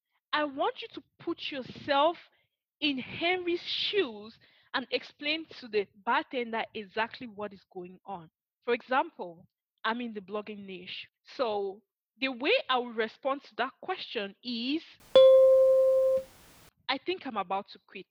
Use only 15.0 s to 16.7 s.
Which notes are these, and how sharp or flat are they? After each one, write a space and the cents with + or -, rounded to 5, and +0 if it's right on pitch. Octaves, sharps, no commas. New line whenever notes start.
C5 +10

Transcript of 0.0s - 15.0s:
I want you to put yourself in Henry's shoes and explain to the bartender exactly what is going on. For example, I'm in the blogging niche. So the way I will respond to that question is